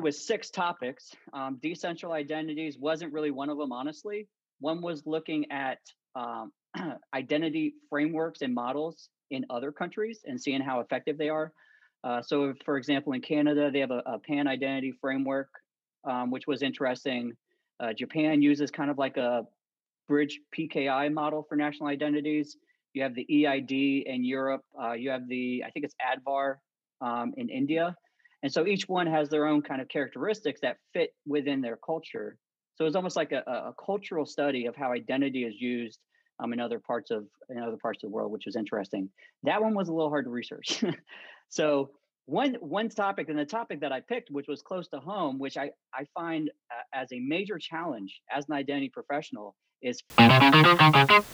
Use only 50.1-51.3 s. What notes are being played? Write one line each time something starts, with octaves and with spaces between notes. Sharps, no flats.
A#2
C3
C#3
D#3
F3
D#3
C#3
G#3